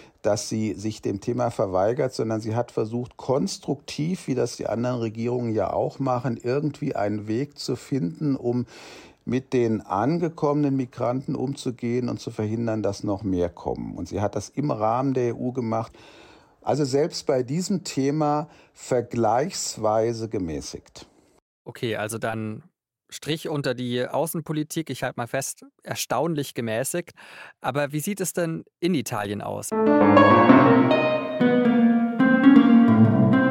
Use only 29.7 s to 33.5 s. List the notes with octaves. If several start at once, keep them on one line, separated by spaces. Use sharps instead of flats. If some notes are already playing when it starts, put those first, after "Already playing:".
A3
D4
G#2
C#5
A#2
C3
A#4
D#5
B3
A#3
C4
C#4
A#3
A2
C2
C4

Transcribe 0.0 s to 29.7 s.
dass sie sich dem Thema verweigert, sondern sie hat versucht, konstruktiv, wie das die anderen Regierungen ja auch machen, irgendwie einen Weg zu finden, um mit den angekommenen Migranten umzugehen und zu verhindern, dass noch mehr kommen. Und sie hat das im Rahmen der EU gemacht. Also selbst bei diesem Thema vergleichsweise gemäßigt. Okay, also dann Strich unter die Außenpolitik, ich halte mal fest, erstaunlich gemäßigt. Aber wie sieht es denn in Italien aus?